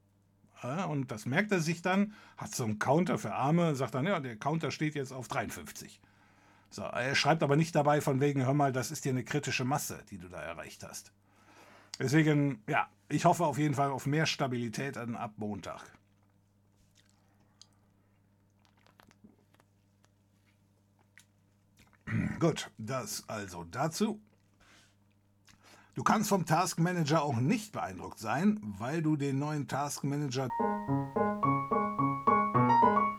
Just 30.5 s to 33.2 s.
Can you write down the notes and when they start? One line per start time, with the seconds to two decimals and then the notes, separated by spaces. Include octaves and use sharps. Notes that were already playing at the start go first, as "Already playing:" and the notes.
Already playing: A#5
30.59 G#3
30.88 C#3
31.16 G#3
31.43 C#3 C#6
31.71 G#3 C#6
31.99 C#3 C#6
32.27 G#3 C#6
32.54 B2 C#6
32.69 A#5
32.82 G#3 B5
32.96 C#6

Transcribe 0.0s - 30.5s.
Ja, und das merkt er sich dann, hat so einen Counter für Arme, sagt dann, ja, der Counter steht jetzt auf 53. So, er schreibt aber nicht dabei von wegen, hör mal, das ist dir eine kritische Masse, die du da erreicht hast. Deswegen, ja, ich hoffe auf jeden Fall auf mehr Stabilität ab Montag. Gut, das also dazu. Du kannst vom Task Manager auch nicht beeindruckt sein, weil du den neuen Task Manager